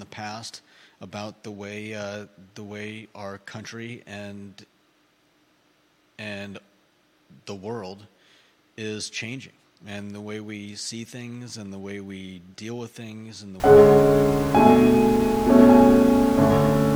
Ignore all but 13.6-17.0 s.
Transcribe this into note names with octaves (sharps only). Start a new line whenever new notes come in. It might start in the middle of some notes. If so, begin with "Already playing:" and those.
D3 G#3 C#4 F#5
B2 A3 D4 G#5
B2 A3 C#4
G#5
D3 A3 C#4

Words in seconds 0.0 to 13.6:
the past about the way uh, the way our country and and the world is changing and the way we see things and the way we deal with things and the